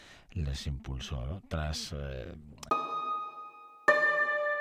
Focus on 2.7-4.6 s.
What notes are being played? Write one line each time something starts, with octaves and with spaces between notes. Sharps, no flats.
D#6
D5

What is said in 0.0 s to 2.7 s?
les impulsó, Tras, eh,